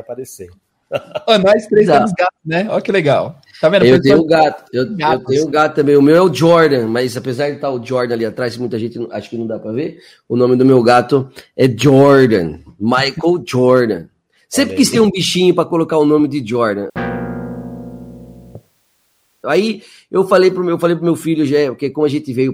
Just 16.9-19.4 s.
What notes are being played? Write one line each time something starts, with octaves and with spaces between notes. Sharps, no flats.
B1 F3 A#3 B3 F#4 G5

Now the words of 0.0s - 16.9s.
aparecer. Oh, nós três Exato. temos gato, né? Olha que legal. Tá vendo? Eu tenho um gato. Eu, eu tenho um gato também. O meu é o Jordan, mas apesar de estar o Jordan ali atrás, muita gente acho que não dá para ver. O nome do meu gato é Jordan. Michael Jordan. Sempre quis ter um bichinho para colocar o nome de Jordan.